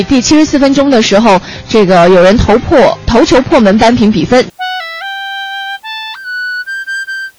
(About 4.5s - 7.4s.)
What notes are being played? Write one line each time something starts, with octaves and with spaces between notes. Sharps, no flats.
F#5
E5
G5
A5
G6
F#6
G6
G6
G6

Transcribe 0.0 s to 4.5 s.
第七十四分钟的时候，这个有人头破头球破门扳平比分。